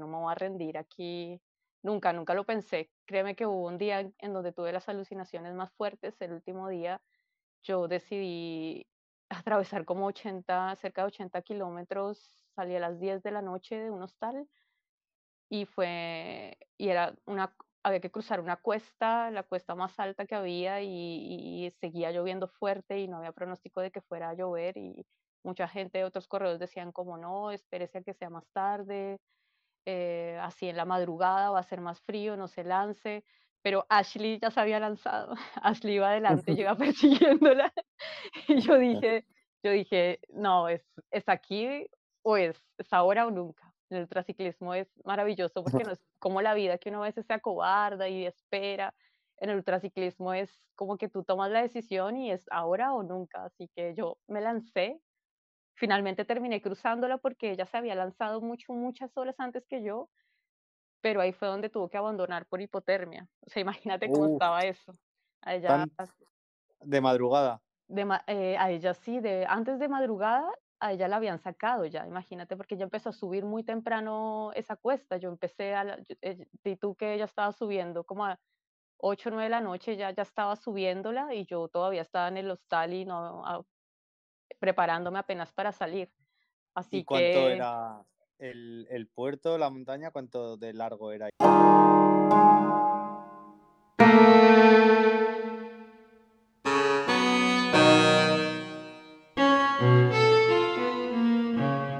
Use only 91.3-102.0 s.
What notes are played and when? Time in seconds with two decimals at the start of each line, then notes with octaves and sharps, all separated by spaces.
91.40 D#3 G3 F4 G#4
92.31 G#3
94.00 A3 A#3
96.65 C#3 A4
97.08 F#3 B3
97.73 B2 D#3 F#3 D#4
99.37 C#4
99.79 B2
100.13 A4
100.48 F4
100.79 B3
101.11 A#3
101.56 C#3